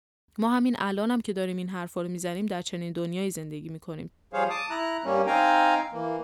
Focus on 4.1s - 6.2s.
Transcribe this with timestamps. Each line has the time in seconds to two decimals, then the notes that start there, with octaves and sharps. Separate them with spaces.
4.33 F3 G3 G#4 C5 C#5 F5
4.50 A5 D6 D#6
4.70 E4 A#5 F#6
5.04 G2 G3 A#3 C#4
5.27 C4 D#4 F5 G5 G#5 A#5
5.92 E3 A#3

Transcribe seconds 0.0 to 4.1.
ما همین الان هم که داریم این حرفا رو می‌زنیم در چنین دنیایی زندگی می‌کنیم